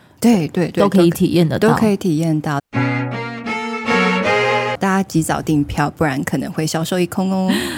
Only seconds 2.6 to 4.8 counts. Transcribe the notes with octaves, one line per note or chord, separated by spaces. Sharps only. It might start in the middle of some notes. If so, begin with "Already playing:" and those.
B2 C#4
A#3
A#3 A4
F#3 A#3 B3 A4 A#4 C#5
B2 G#4 A#4 C5 D#5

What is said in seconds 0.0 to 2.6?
对对对，都可以体验得到，都可以体验到。